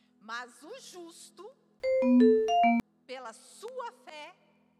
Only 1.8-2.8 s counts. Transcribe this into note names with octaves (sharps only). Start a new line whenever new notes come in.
C5
B3
A4
F5
A#3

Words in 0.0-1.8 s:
Mas o justo,